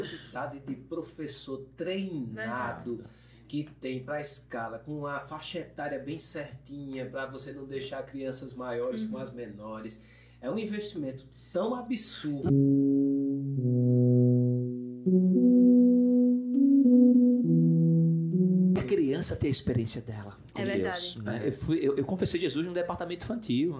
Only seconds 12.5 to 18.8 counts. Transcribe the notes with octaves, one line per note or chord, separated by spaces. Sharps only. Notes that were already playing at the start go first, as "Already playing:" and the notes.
Already playing: C#3
B2
F#3
B3
C#4
B3
B3
E3
F#3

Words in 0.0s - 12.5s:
a quantidade de professor treinado. Que tem para a escala, com a faixa etária bem certinha, para você não deixar crianças maiores uhum. com as menores. É um investimento tão absurdo.